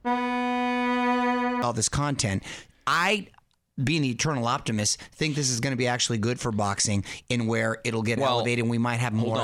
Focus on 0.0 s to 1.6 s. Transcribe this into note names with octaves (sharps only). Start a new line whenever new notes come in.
B3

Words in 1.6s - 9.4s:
all this content. I, being the eternal optimist, think this is going to be actually good for boxing, in where it'll get Well, elevated and we might have more